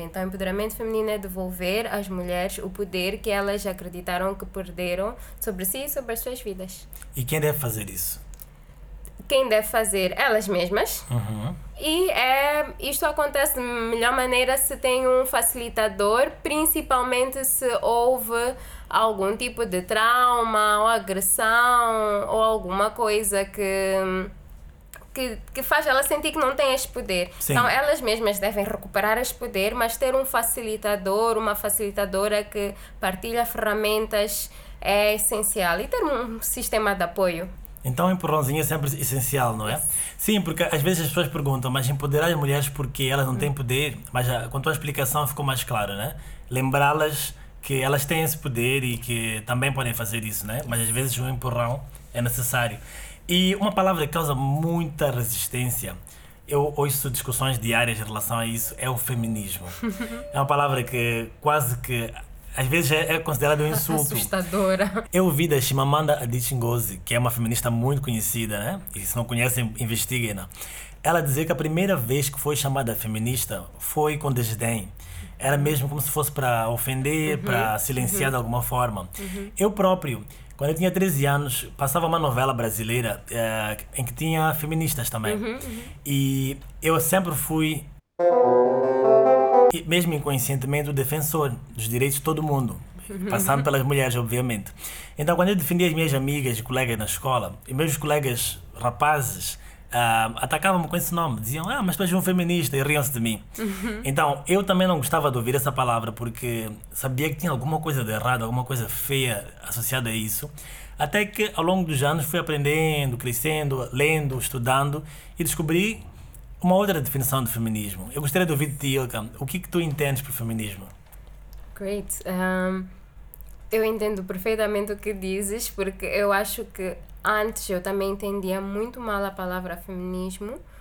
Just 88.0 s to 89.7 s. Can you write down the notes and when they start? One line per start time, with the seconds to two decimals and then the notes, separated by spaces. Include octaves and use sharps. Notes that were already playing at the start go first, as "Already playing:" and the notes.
88.19 F3
88.31 B3
88.44 B2
88.64 C3
88.82 C3
89.04 A3
89.25 C4
89.39 G4
89.53 B3